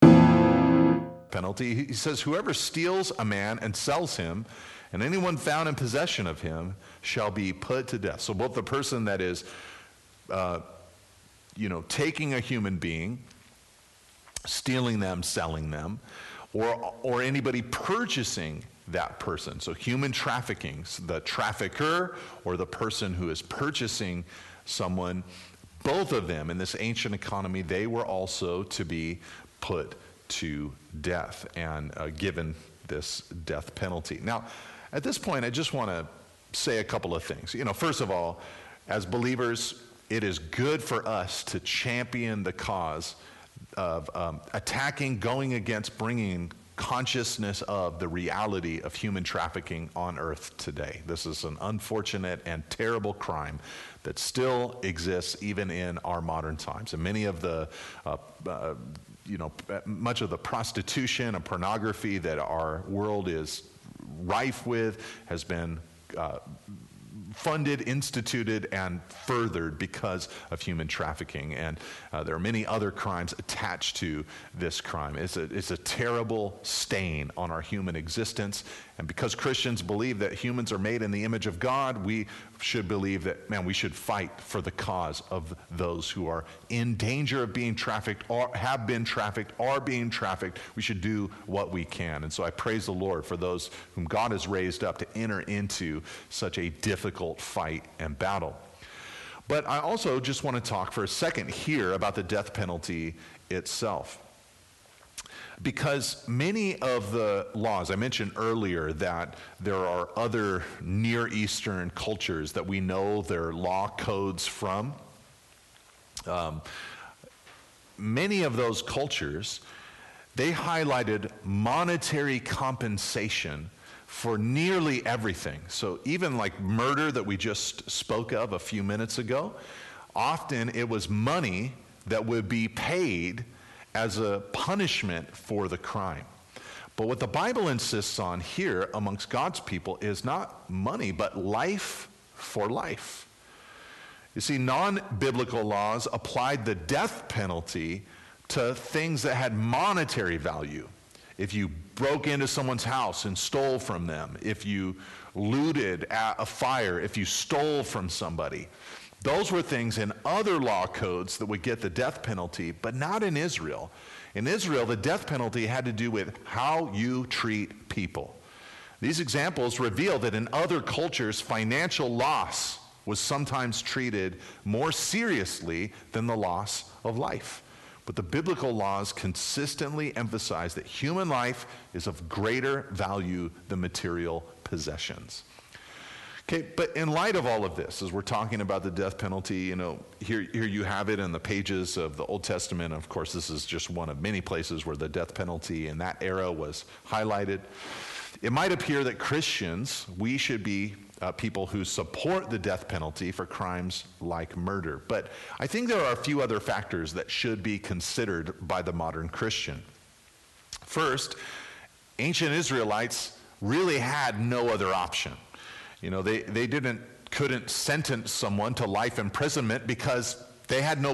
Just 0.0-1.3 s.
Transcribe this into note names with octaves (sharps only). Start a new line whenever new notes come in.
F2 A#2 E3